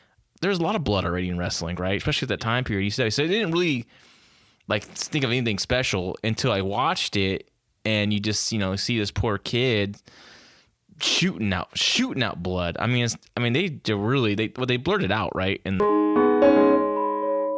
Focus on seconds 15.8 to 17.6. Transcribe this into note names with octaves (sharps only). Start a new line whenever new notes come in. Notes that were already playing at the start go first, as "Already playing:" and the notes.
Already playing: G#3 G#4
D#4
B3 G#4
C#4 D#4
G#3
C#5
B5
C#5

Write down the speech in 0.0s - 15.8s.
there's a lot of blood already in wrestling, right? Especially at that time period. You said so it didn't really like think of anything special until I watched it, and you just you know see this poor kid shooting out shooting out blood. I mean, it's, I mean they, they really they well they blurted out right in